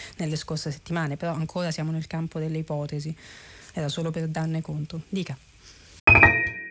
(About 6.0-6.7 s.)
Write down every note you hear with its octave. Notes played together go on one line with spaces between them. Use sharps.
D#7
D7
A#6